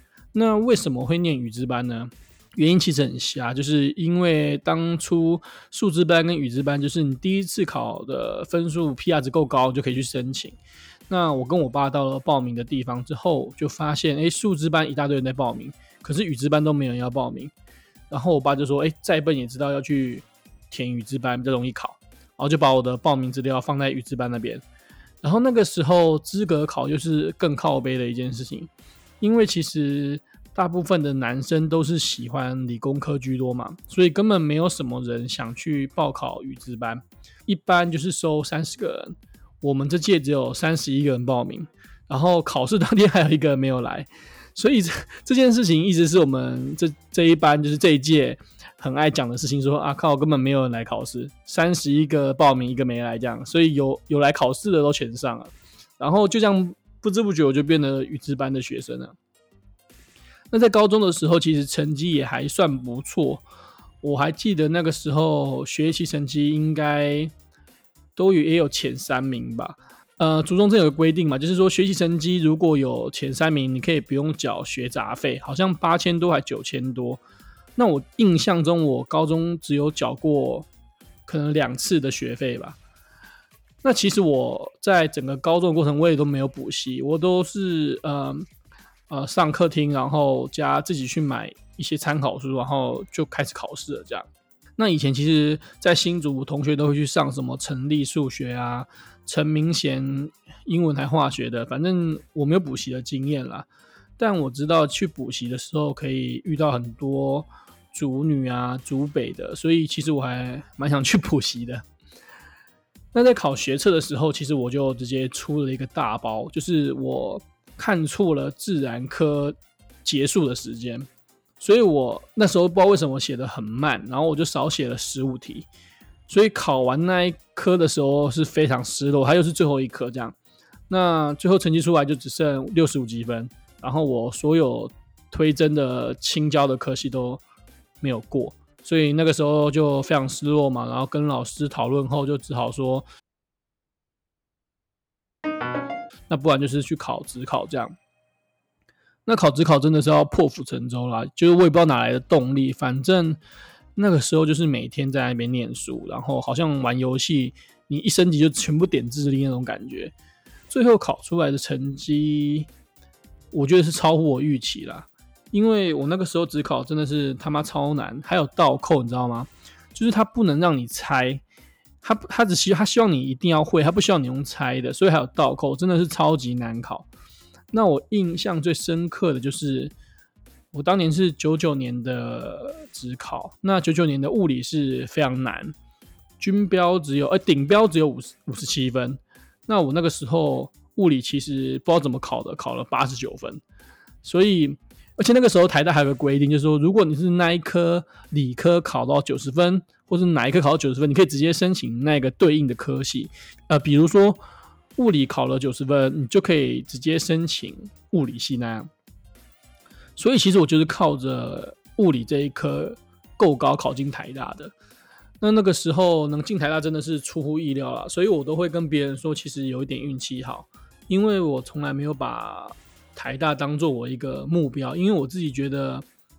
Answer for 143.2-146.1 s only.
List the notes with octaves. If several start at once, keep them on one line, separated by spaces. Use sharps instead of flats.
D#4
B2
C#4
F5